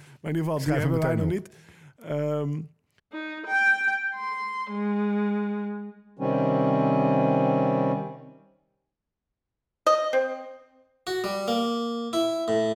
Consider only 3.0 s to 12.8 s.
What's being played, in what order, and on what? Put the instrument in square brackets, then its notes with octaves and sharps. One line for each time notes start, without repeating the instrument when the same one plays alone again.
[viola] D#4
G5
C6
G#3
[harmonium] C3 D#3 G3 C4 C#4
[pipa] D#5
C4
[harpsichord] F#4
G3
A#3
E4
A2